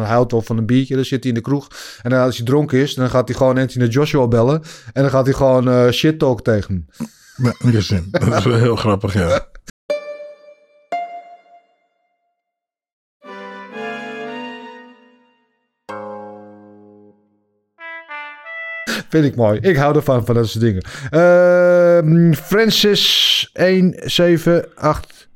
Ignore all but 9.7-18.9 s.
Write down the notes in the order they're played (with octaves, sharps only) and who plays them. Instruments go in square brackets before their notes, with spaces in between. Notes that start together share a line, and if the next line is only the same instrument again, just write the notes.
[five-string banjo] D5
F5
[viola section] G3 C4 B4 D5
D3 A3 B3 D5 F5 G#5
B3 A#5
[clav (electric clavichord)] G#2 [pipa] C5 C#5
[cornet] E4
D4
E5